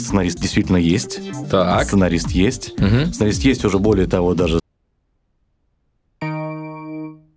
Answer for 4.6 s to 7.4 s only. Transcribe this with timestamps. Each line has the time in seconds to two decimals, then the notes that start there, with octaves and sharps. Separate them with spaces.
6.21 D#3 D#4 A#5 C#6 D7